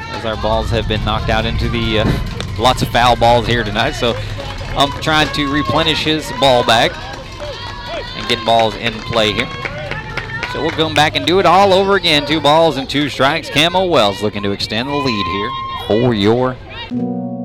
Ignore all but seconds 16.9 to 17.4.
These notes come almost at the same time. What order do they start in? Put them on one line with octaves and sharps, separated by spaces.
B3 B2 A#3 F#3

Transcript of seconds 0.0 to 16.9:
as our balls have been knocked out into the uh, lots of foul balls here tonight. So ump trying to replenish his ball bag and get balls in play here. So we'll come back and do it all over again. Two balls and two strikes. Camo Wells looking to extend the lead here for your